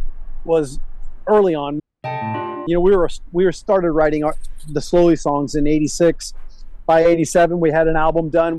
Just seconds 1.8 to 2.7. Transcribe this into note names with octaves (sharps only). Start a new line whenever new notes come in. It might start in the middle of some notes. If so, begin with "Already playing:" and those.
C3 A4 D#5 G5 A5
A2
D4 F4 G4 D5